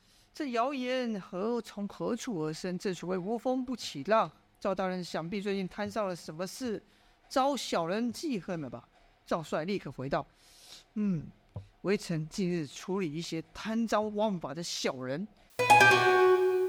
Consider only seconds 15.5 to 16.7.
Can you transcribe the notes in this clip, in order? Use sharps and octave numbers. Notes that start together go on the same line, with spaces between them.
B4
G#5
G4
F#4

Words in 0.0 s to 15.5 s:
这谣言何从何处而生？正所谓无风不起浪。赵大人想必最近摊上了什么事，遭小人记恨了吧？”赵帅立刻回道：“嗯。”微臣近日处理一些贪赃枉法的小人，